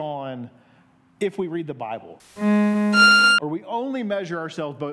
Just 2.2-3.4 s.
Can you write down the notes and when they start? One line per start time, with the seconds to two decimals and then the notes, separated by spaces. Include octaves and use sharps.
2.39 G#3
2.95 F6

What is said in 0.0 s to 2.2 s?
on if we read the Bible,